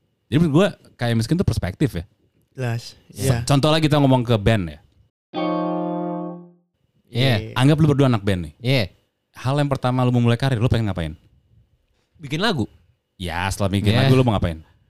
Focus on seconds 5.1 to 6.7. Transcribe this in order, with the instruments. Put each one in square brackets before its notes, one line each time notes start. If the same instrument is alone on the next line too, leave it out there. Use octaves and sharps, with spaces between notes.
[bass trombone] F3 [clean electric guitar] D#4 G4 C#5